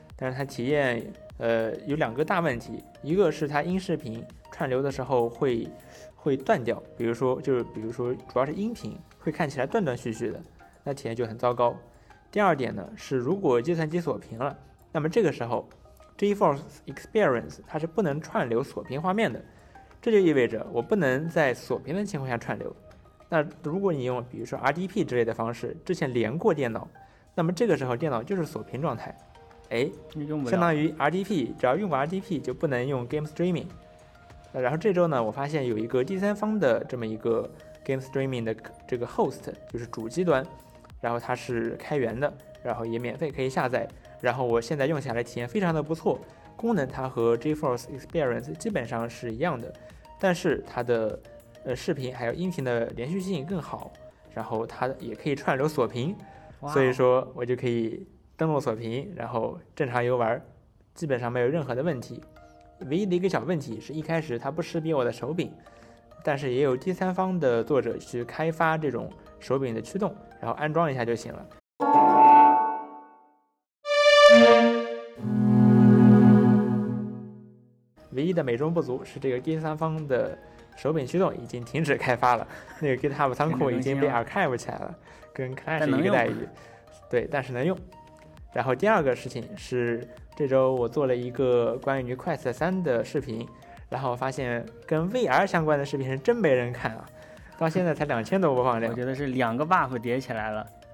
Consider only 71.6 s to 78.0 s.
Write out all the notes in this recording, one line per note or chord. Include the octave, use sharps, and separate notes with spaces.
A#3 C#4 D4 B4
D3 D#3 G#3 F4
A3 F#4 A#4
C4 D4 D#4 F#4
A#4
D5
A#3
B2 G#3